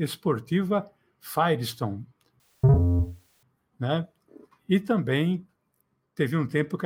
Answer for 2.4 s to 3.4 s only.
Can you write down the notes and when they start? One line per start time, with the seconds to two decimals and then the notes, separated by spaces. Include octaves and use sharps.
2.63 C3
2.69 C#3
2.74 F2